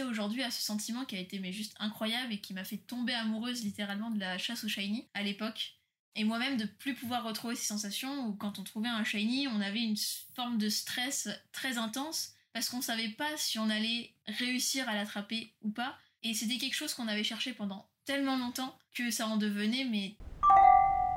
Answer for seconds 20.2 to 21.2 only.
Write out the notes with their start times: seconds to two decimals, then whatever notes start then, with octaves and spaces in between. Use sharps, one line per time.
20.43 D6
20.50 G5
20.56 F5
20.63 F#5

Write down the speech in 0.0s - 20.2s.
aujourd'hui à ce sentiment qui a été, mais juste incroyable et qui m'a fait tomber amoureuse, littéralement, de la chasse au shiny à l'époque. Et moi-même de plus pouvoir retrouver ces sensations où quand on trouvait un shiny, on avait une forme de stress très intense parce qu'on savait pas si on allait réussir à l'attraper ou pas. Et c'était quelque chose qu'on avait cherché pendant tellement longtemps que ça en devenait mais